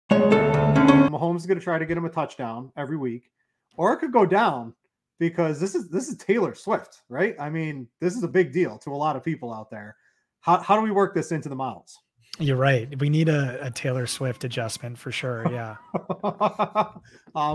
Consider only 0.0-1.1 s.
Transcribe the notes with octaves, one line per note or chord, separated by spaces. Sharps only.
G#3 C#5
D2 A4
D2
D3 C#4
C#4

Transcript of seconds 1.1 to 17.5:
Mahomes is going to try to get him a touchdown every week, or it could go down because this is this is Taylor Swift, right? I mean, this is a big deal to a lot of people out there. How how do we work this into the models? You're right. We need a, a Taylor Swift adjustment for sure. Yeah. uh,